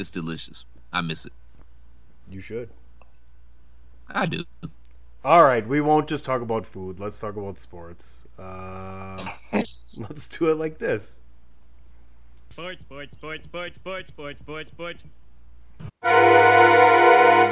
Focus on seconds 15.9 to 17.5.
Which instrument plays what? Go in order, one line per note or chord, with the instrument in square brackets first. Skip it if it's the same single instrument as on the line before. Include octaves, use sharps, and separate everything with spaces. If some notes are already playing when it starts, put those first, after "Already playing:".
[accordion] G#2 F4 A#4 B4 F#5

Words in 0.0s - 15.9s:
It's delicious. I miss it. You should. I do. All right, we won't just talk about food. Let's talk about sports. Uh, let's do it like this. Sports, sports, sports, sports, sports, sports, sports, sports.